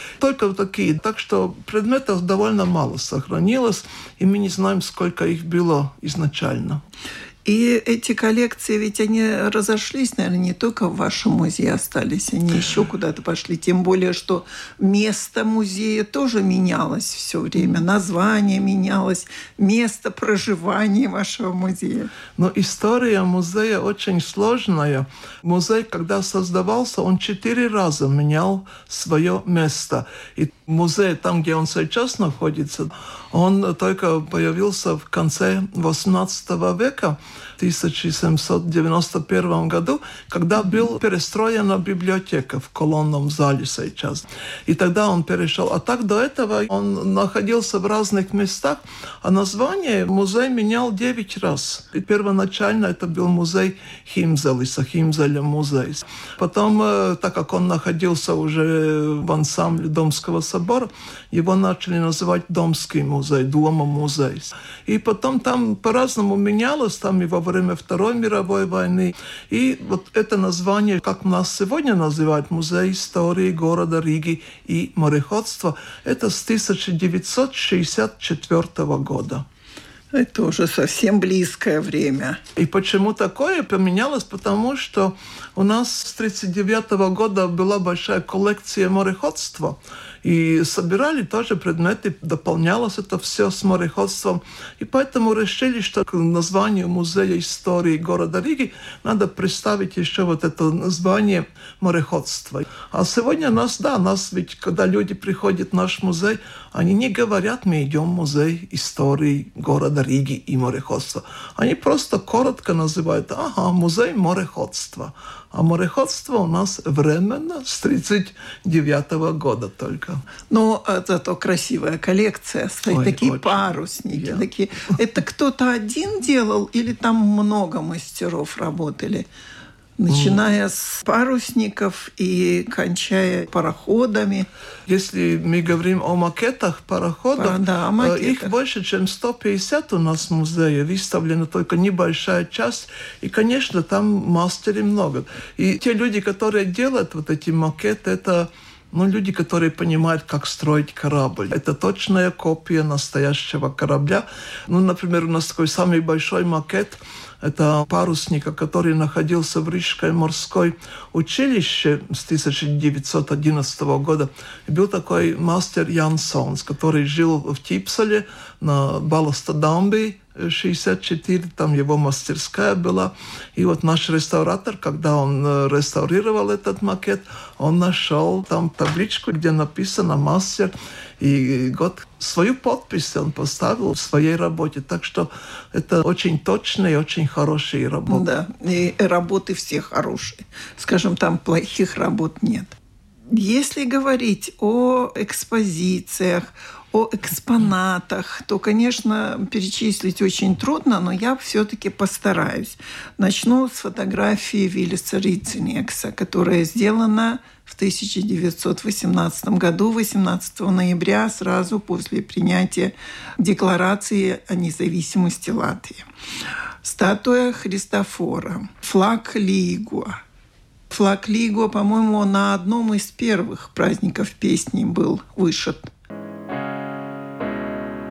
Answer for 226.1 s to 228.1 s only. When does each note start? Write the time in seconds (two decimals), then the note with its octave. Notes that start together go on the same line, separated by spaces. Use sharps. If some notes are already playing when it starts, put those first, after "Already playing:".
Already playing: G#2 E3 G#3 C#4
226.49 C#3 G#3 C#4 F#4
227.40 C#2 B2 G#3 C#4 E4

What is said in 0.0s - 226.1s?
Только такие. Так что предметов довольно мало сохранилось, и мы не знаем, сколько их было изначально. И эти коллекции, ведь они разошлись, наверное, не только в вашем музее остались, они еще куда-то пошли. Тем более, что место музея тоже менялось все время, название менялось, место проживания вашего музея. Но история музея очень сложная. Музей, когда создавался, он четыре раза менял свое место. И музей, там, где он сейчас находится, он только появился в конце XVIII века. 1791 году, когда был перестроена библиотека в колонном зале сейчас. И тогда он перешел. А так до этого он находился в разных местах, а название музей менял 9 раз. И первоначально это был музей Химзелиса, Химзеля музей. Потом, э, так как он находился уже в ансамбле Домского собора, его начали называть Домский музей, Дома музей. И потом там по-разному менялось, там и во время Второй мировой войны. И вот это название, как нас сегодня называют, Музей истории города Риги и мореходства, это с 1964 года. Это уже совсем близкое время. И почему такое поменялось? Потому что у нас с 1939 года была большая коллекция мореходства. И собирали тоже предметы, дополнялось это все с мореходством. И поэтому решили, что к названию Музея истории города Риги надо представить еще вот это название мореходства. А сегодня нас, да, нас ведь, когда люди приходят в наш музей, они не говорят, мы идем в музей истории города Риги и мореходства. Они просто коротко называют, ага, музей мореходства. А мореходство у нас временно с 1939 года только. Ну, зато красивая коллекция. Ой, такие очень. парусники. Yeah. Такие. Это кто-то один делал или там много мастеров работали? Начиная с парусников и кончая пароходами. Если мы говорим о макетах пароходов, да, о макетах. их больше, чем 150 у нас в музее, выставлена только небольшая часть, и, конечно, там мастеров много. И те люди, которые делают вот эти макеты, это ну, люди, которые понимают, как строить корабль. Это точная копия настоящего корабля. Ну, например, у нас такой самый большой макет– это парусника, который находился в Рижской морской училище с 1911 года. И был такой мастер Ян Сонс, который жил в Типселе на Баластадамби, 64, там его мастерская была. И вот наш реставратор, когда он э, реставрировал этот макет, он нашел там табличку, где написано «мастер» и год. Свою подпись он поставил в своей работе. Так что это очень точные, очень хорошие работы. Да, и работы все хорошие. Скажем, там плохих работ нет. Если говорить о экспозициях, о экспонатах, то, конечно, перечислить очень трудно, но я все-таки постараюсь. Начну с фотографии Виллиса Рицинекса, которая сделана в 1918 году, 18 ноября, сразу после принятия Декларации о независимости Латвии. Статуя Христофора, флаг Лигуа. Флаг Лигуа, по-моему, на одном из первых праздников песни был вышит